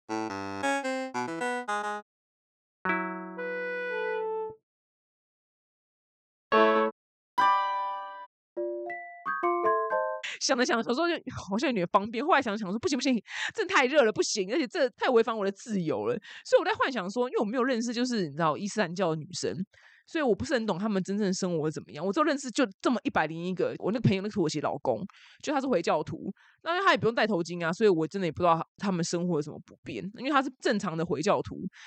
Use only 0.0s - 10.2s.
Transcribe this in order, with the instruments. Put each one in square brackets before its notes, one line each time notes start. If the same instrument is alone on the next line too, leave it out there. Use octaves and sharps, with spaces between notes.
[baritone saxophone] A2
G2
C#4
C4
B2
E3
B3
G#3
G#3
[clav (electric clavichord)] F#3 E4
[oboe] B4
[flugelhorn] A4
[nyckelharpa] A3 E4 [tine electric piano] C#5
[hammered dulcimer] D5 G5 B5
[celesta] F4 D5
F5 B6
C#6 D#6 G6 G#6
F4 F5 C6 D6 C#7
A4 E5 C6 G#6
C5 D#5 A5 C6 G6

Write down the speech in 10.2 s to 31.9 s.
想着想着，有时候就好像有点方便。后来想想说，不行不行，真的太热了，不行，而且这太违反我的自由了。所以我在幻想说，因为我没有认识，就是你知道伊斯兰教的女生，所以我不是很懂他们真正生活怎么样。我只认识就这么一百零一个，我那个朋友那个土耳其老公，就他是回教徒，那他也不用戴头巾啊，所以我真的也不知道他们生活有什么不便，因为他是正常的回教徒，